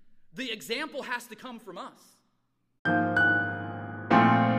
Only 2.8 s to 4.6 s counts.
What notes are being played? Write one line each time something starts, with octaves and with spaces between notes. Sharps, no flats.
G#2 F3 A#3 G6
F#6
A#2 F3 A3 C4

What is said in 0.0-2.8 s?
the example has to come from us,